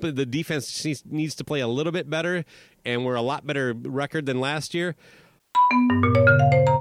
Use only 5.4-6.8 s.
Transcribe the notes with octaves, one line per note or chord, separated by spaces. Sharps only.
B5
B3
G2
A#2
C#5
C#3
F5
C5
A#5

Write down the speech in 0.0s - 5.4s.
The defense needs to play a little bit better, and we're a lot better record than last year.